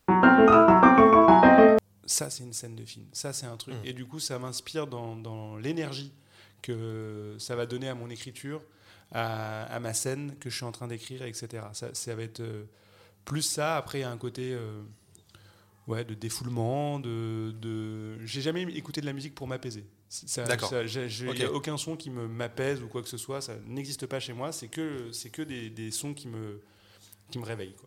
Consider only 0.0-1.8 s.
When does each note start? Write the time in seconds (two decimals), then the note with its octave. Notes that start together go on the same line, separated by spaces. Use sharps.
0.08 F#3
0.23 C4 F6
0.38 A3
0.48 D#6
0.52 E4 E6
0.68 F#3 E6
0.83 C4 D6
0.98 A3 C#6
1.13 E4 C#6
1.28 F#3 G#5
1.43 C4 D#5
1.58 A3 D#5